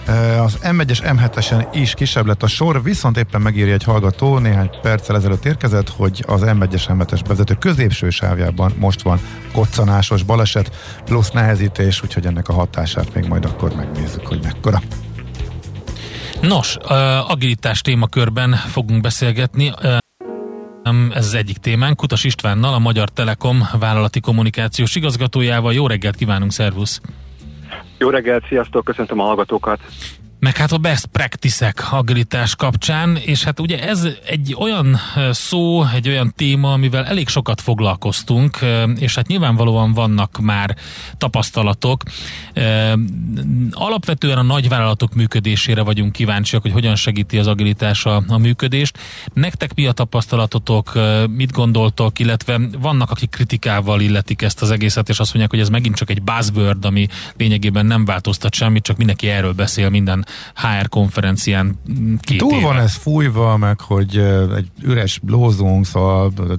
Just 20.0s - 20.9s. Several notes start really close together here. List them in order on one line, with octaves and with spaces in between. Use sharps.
F#4 A#3 G#3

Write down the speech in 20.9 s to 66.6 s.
ez az egyik témánk. Kutas Istvánnal, a Magyar Telekom vállalati kommunikációs igazgatójával. Jó reggelt kívánunk, szervusz! Jó reggelt, sziasztok, köszöntöm a hallgatókat! Meg hát a best practice-ek agilitás kapcsán, és hát ugye ez egy olyan szó, egy olyan téma, amivel elég sokat foglalkoztunk, és hát nyilvánvalóan vannak már tapasztalatok. Alapvetően a nagyvállalatok működésére vagyunk kíváncsiak, hogy hogyan segíti az agilitás a, a működést. Nektek mi a tapasztalatotok, mit gondoltok, illetve vannak, akik kritikával illetik ezt az egészet, és azt mondják, hogy ez megint csak egy buzzword, ami lényegében nem változtat semmit, csak mindenki erről beszél minden HR konferencián két Túl éve. van ez fújva, meg hogy egy üres blózunk, szóval